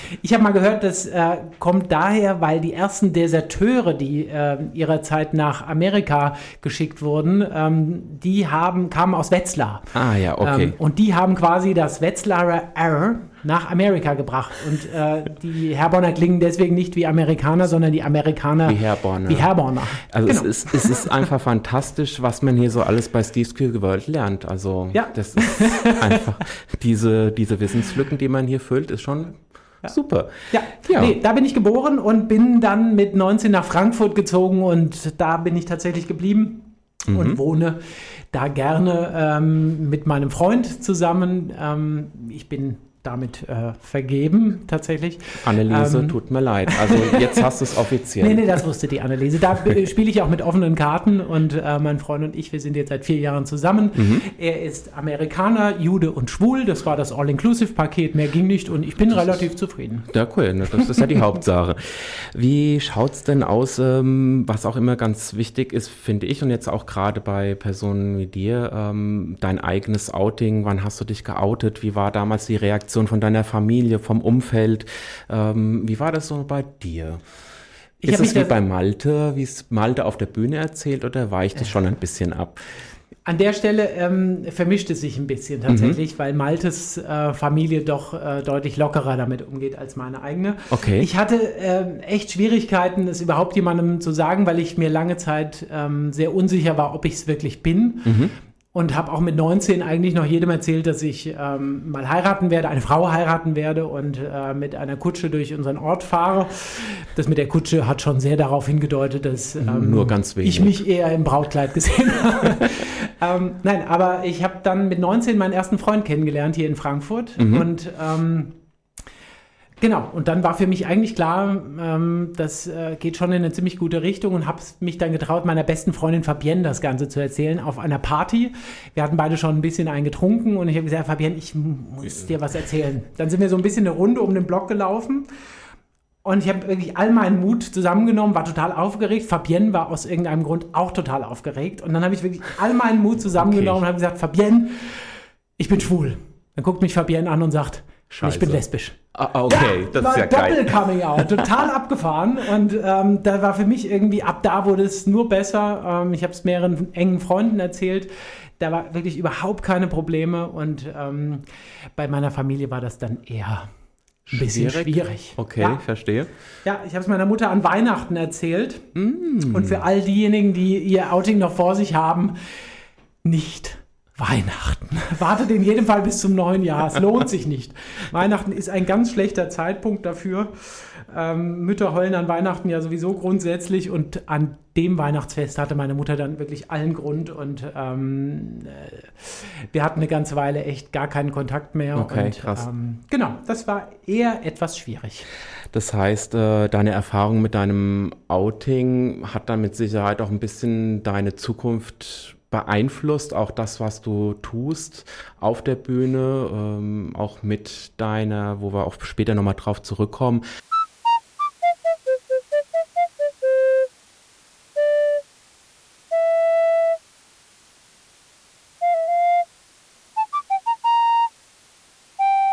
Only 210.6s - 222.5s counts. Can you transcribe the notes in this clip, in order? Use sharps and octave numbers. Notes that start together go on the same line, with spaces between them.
E6
A#5
D6
F5
E5
C5
C5
D5
E5
F5
D5
C5
D5
E5
F5
E5
F5
A5
D6
G5
A#5
A#5
G5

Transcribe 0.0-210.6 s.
ich habe mal gehört, das äh, kommt daher, weil die ersten Deserteure, die äh, ihrer Zeit nach Amerika geschickt wurden, ähm, die haben, kamen aus Wetzlar. Ah, ja, okay. Ähm, und die haben quasi das Wetzlarer R nach Amerika gebracht. Und äh, die Herborner klingen deswegen nicht wie Amerikaner, sondern die Amerikaner Wie Herborner. Wie Herborner. Also Genau. es, ist, es ist einfach fantastisch, was man hier so alles bei Steve's Queer World lernt. Also Ja. das ist einfach diese, diese Wissenslücken, die man hier füllt, ist schon super. Ja, Ja. Nee, da bin ich geboren und bin dann mit 19 nach Frankfurt gezogen und da bin ich tatsächlich geblieben Mhm. und wohne da gerne ähm, mit meinem Freund zusammen. Ähm, ich bin damit äh, vergeben, tatsächlich. Anneliese, ähm, tut mir leid. Also jetzt hast du es offiziell. nee, nee, das wusste die Anneliese. Da spiele ich auch mit offenen Karten und äh, mein Freund und ich, wir sind jetzt seit vier Jahren zusammen. Mhm. Er ist Amerikaner, Jude und schwul. Das war das All-Inclusive-Paket. Mehr ging nicht und ich bin das relativ ist, zufrieden. Ja, cool. Ne, das ist ja die Hauptsache. Wie schaut es denn aus, ähm, was auch immer ganz wichtig ist, finde ich, und jetzt auch gerade bei Personen wie dir, ähm, dein eigenes Outing. Wann hast du dich geoutet? Wie war damals die Reaktion? Reaktion von deiner Familie, vom Umfeld. Ähm, wie war das so bei dir? Ich ist es wie bei Malte, wie es Malte auf der Bühne erzählt oder weicht es schon ein bisschen ab? An der Stelle ähm, vermischt es sich ein bisschen tatsächlich, mhm. weil Maltes äh, Familie doch äh, deutlich lockerer damit umgeht als meine eigene. Okay. Ich hatte äh, echt Schwierigkeiten, es überhaupt jemandem zu sagen, weil ich mir lange Zeit ähm, sehr unsicher war, ob ich es wirklich bin. Mhm und habe auch mit 19 eigentlich noch jedem erzählt, dass ich ähm, mal heiraten werde, eine Frau heiraten werde und äh, mit einer Kutsche durch unseren Ort fahre. Das mit der Kutsche hat schon sehr darauf hingedeutet, dass ähm, Nur ganz ich mich eher im Brautkleid gesehen habe. ähm, nein, aber ich habe dann mit 19 meinen ersten Freund kennengelernt hier in Frankfurt mhm. und ähm, Genau, und dann war für mich eigentlich klar, ähm, das äh, geht schon in eine ziemlich gute Richtung und habe mich dann getraut, meiner besten Freundin Fabienne das Ganze zu erzählen auf einer Party. Wir hatten beide schon ein bisschen eingetrunken und ich habe gesagt, Fabienne, ich muss dir was erzählen. Dann sind wir so ein bisschen eine Runde um den Block gelaufen und ich habe wirklich all meinen Mut zusammengenommen, war total aufgeregt. Fabienne war aus irgendeinem Grund auch total aufgeregt. Und dann habe ich wirklich all meinen Mut zusammengenommen okay. und habe gesagt, Fabienne, ich bin schwul. Dann guckt mich Fabienne an und sagt, Scheiße. ich bin lesbisch. Ah, ah, okay, ja, das ist ja geil. Doppel Coming Out, total abgefahren. Und ähm, da war für mich irgendwie, ab da wurde es nur besser. Ähm, ich habe es mehreren engen Freunden erzählt. Da war wirklich überhaupt keine Probleme. Und ähm, bei meiner Familie war das dann eher ein bisschen schwierig. schwierig. Okay, ja. verstehe. Ja, ich habe es meiner Mutter an Weihnachten erzählt. Mm. Und für all diejenigen, die ihr Outing noch vor sich haben, nicht Weihnachten. Wartet in jedem Fall bis zum neuen Jahr. Es lohnt sich nicht. Weihnachten ist ein ganz schlechter Zeitpunkt dafür. Ähm, Mütter heulen an Weihnachten ja sowieso grundsätzlich und an dem Weihnachtsfest hatte meine Mutter dann wirklich allen Grund und ähm, äh, wir hatten eine ganze Weile echt gar keinen Kontakt mehr. Okay, und, krass. Ähm, genau, das war eher etwas schwierig. Das heißt, äh, deine Erfahrung mit deinem Outing hat dann mit Sicherheit auch ein bisschen deine Zukunft beeinflusst auch das, was du tust auf der Bühne, ähm, auch mit deiner, wo wir auch später nochmal drauf zurückkommen,